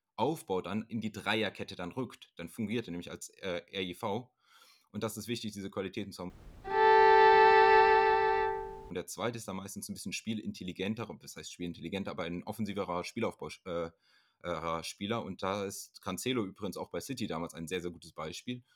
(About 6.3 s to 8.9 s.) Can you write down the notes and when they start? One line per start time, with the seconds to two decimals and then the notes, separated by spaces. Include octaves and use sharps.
6.71 G4 A4